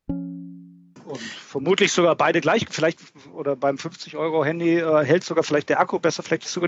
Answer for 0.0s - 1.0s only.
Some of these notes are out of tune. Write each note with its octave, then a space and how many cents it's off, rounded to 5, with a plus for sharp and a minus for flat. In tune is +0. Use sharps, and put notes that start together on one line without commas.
F3 +0 C#4 +0